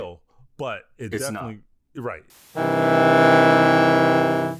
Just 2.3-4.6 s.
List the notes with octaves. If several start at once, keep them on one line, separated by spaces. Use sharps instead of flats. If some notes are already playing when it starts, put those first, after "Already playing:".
G2 C3 D#3 E3